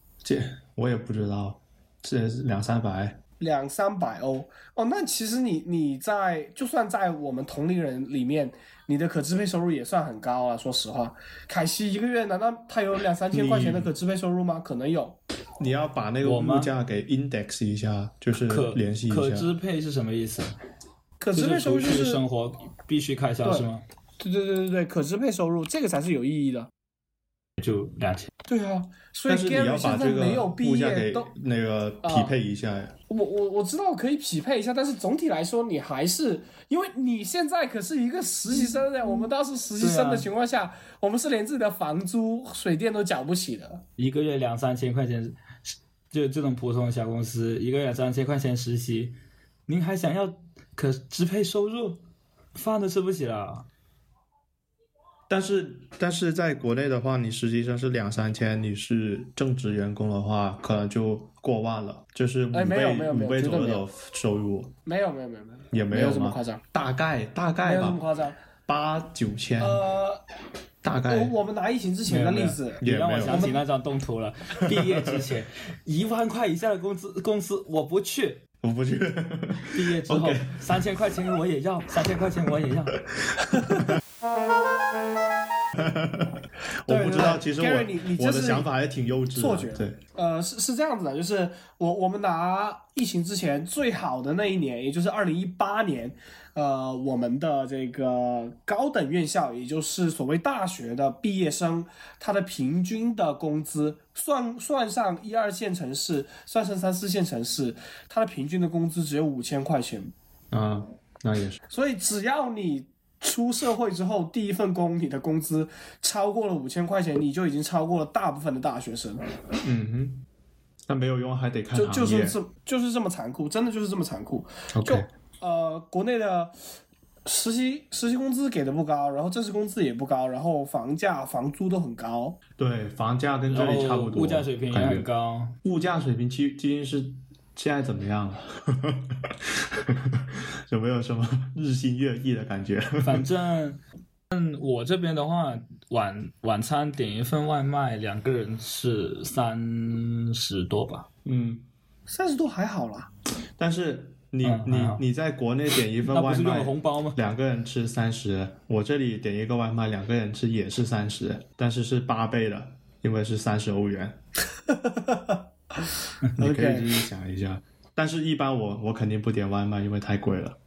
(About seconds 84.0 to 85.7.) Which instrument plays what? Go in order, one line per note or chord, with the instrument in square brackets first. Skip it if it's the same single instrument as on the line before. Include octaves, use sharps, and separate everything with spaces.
[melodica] A#3
A3
A#4
C5
G#5
A3
E5
G#5
A#5